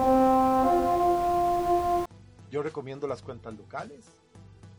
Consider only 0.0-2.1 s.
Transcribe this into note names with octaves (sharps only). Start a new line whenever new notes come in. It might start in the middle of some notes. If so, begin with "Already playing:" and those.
Already playing: C4
F4
F4
F4